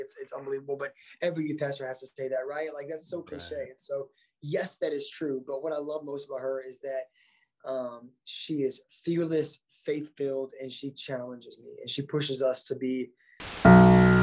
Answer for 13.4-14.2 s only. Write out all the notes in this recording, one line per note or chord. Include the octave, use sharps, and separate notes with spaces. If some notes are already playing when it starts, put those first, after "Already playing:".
B1